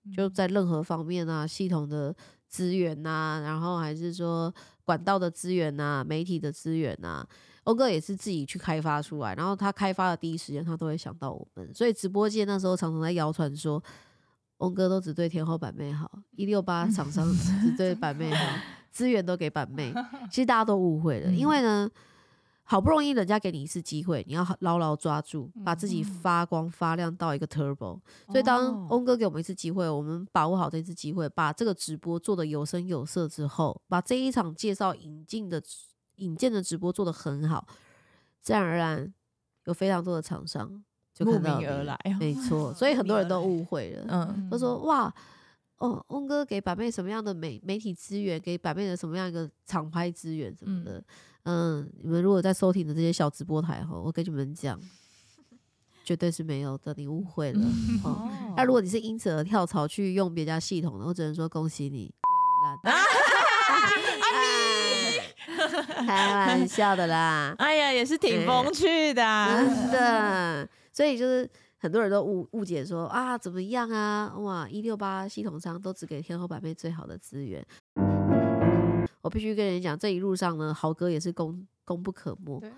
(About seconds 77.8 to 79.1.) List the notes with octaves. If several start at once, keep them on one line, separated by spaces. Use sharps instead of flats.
G1 G2 D#3
A2 F3 A#3 C#4 E4
A1 A2 F3